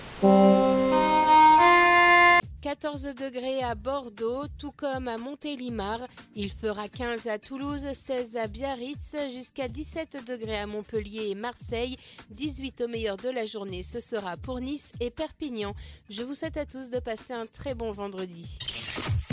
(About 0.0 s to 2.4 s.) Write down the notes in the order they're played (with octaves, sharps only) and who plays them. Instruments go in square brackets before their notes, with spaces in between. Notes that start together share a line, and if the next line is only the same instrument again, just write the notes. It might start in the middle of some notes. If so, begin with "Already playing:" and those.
[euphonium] G3 [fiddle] C4
[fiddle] D#4
D#4
F4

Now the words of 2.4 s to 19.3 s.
14 degrés à Bordeaux, tout comme à Montélimar. Il fera 15 à Toulouse, 16 à Biarritz, jusqu'à 17 degrés à Montpellier et Marseille. 18 au meilleur de la journée, ce sera pour Nice et Perpignan. Je vous souhaite à tous de passer un très bon vendredi.